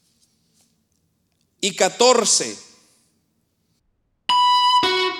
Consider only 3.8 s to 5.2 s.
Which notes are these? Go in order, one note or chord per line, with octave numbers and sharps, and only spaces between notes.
B5
F#4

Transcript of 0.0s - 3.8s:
y 14.